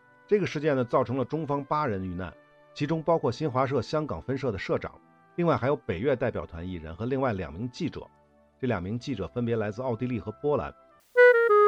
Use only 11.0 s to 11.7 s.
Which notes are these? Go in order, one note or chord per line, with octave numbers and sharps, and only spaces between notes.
B4
A#4
G#4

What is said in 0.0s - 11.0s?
这个事件呢，造成了中方八人遇难，其中包括新华社香港分社的社长，另外还有北越代表团一人和另外两名记者。这两名记者分别来自奥地利和波兰，